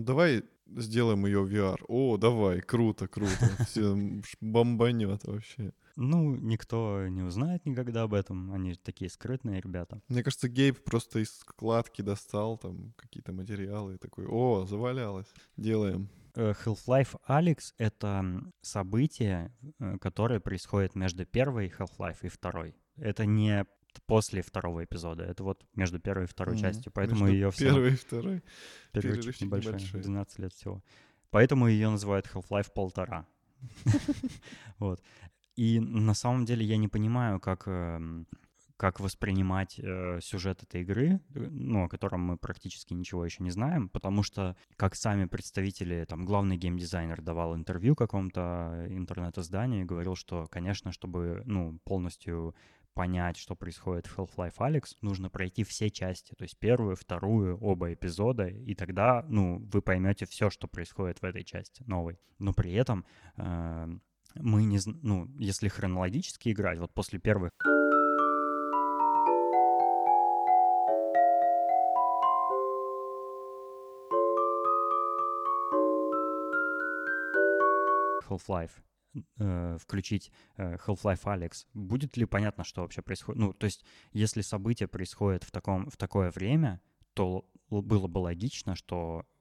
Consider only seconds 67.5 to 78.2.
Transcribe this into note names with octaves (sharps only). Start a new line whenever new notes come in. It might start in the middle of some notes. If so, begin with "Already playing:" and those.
F#6
D4 F#4 A4 D5 F6
E6
D6
B5
A#5
A#5
F4 G#4 B4 D5 A5
F#5
G5
G#5
F#5
E4 G#4 C#5 E5
F5
F5
F#5
B5
C6
G4 C5
F4 A4 C#5 C6
D6
D#6
D6
D6
C#6
D#4 F#4 A4 C#5 C6
E6
F6
F#6
G6
E4 G4 B4 D5 F#6
C#6
C#6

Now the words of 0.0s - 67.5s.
давай сделаем ее VR. О, давай, круто, круто. Все бомбанет вообще. Ну, никто не узнает никогда об этом. Они такие скрытные ребята. Мне кажется, Гейб просто из складки достал там какие-то материалы и такой, о, завалялось, делаем. Э, Half-Life Alyx— это событие, э, которое происходит между первой Half-Life и второй. Это не после второго эпизода, это вот между первой и второй Мгм. частью, поэтому Между ее все... Первый и второй. Перерывчик перерывчик небольшой, небольшой. 12 лет всего. Поэтому ее называют Half-Life полтора. Вот. И на самом деле я не понимаю, как, эм, как воспринимать э, сюжет этой игры, э, ну, о котором мы практически ничего еще не знаем, потому что, как сами представители, там, главный геймдизайнер давал интервью какому-то интернет-изданию и говорил, что, конечно, чтобы, ну, полностью понять, что происходит в Half-Life Alyx, нужно пройти все части, то есть первую, вторую, оба эпизода, и тогда, ну, вы поймете все, что происходит в этой части новой. Но при этом э, мы не, ну, если хронологически играть, вот после первой